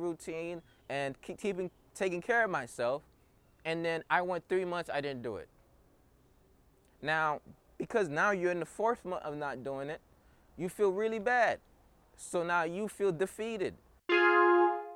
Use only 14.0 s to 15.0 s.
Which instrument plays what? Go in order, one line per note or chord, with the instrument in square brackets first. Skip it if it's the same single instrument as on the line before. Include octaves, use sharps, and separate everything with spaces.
[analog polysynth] F4 G#4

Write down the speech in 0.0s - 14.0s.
routine, and keeping taking care of myself. And then I went three months, I didn't do it. Now, because now you're in the fourth month of not doing it, you feel really bad. So now you feel defeated.